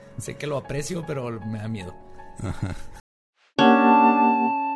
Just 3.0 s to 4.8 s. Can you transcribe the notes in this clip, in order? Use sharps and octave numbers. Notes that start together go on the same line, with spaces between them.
A#3 C#4 D4 G4 F#5 A5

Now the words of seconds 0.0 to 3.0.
sé que lo aprecio, pero me da miedo.